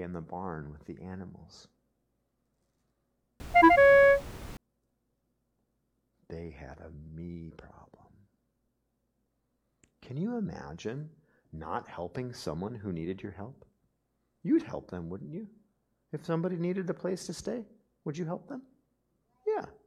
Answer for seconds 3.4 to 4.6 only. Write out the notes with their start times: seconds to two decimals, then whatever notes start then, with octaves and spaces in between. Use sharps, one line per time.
3.55 F5
3.63 E4
3.70 F5
3.77 C#5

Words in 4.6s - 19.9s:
They had a me problem. Can you imagine not helping someone who needed your help? You'd help them, wouldn't you? If somebody needed a place to stay, would you help them? Yeah,